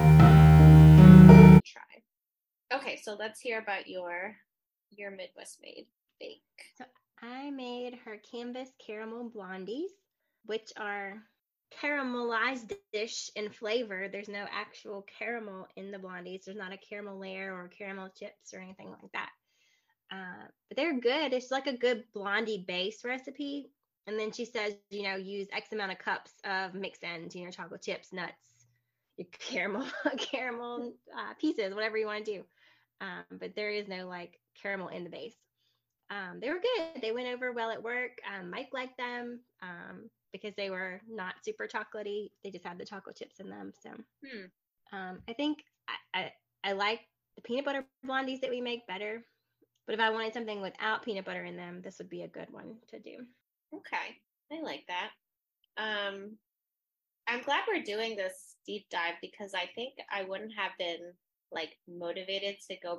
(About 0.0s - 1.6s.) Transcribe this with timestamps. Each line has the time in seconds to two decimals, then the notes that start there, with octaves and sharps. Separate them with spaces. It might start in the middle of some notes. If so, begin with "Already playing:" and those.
Already playing: D#2 A#4
0.20 D#2
0.59 D#3
0.98 F#3
1.29 A#4
1.37 A4